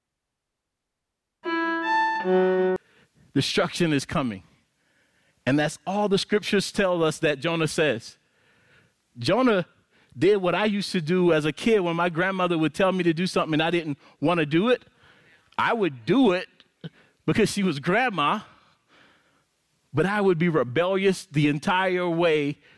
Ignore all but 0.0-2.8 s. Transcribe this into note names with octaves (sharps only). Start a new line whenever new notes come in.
E4
A5
F#3